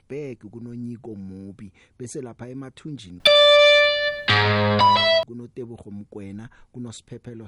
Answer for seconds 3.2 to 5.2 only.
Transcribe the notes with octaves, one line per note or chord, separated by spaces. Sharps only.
D5
G#2
B5
E5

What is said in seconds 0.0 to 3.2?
back kuno Nyiko Mubi bese lapha emathunjini